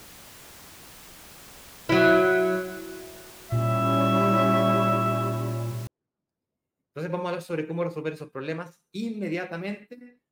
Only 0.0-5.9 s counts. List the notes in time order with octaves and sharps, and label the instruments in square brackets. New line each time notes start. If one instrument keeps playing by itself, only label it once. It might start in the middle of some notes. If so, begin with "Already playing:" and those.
[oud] F#3 E4
[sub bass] A#2 [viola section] G3 C#4 E4 [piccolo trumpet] E5